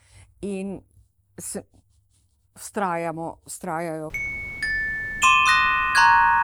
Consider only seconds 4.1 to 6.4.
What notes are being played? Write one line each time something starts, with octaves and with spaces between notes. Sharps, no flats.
C#7
A6
C6 D6 D#7 E7 G7
C6 D#6 F#6 A#6
A#5 C6 C#6 F#6 G#6